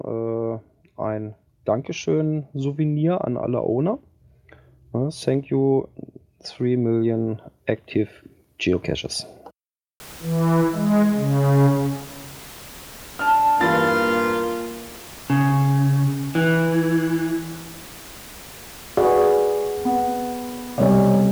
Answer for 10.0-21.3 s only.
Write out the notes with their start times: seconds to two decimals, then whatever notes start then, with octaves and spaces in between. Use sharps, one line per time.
10.22 E3
10.73 G#3
11.16 C#3
13.19 B2 D4 A5 F6
13.61 E2 G2 A#3 F4 A6
15.30 C#3
16.35 E3
18.97 F#4 G#4 B4 D5
19.85 B3
20.78 B1 C3 G3 C#5 D5